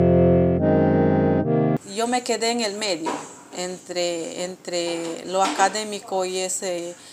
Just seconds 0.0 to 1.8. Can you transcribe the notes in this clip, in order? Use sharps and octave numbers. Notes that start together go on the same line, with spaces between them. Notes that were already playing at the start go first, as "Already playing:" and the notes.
Already playing: F2 C3 F3
F#2 D#3 G#3 C4 D#4
C3 D#3 A#3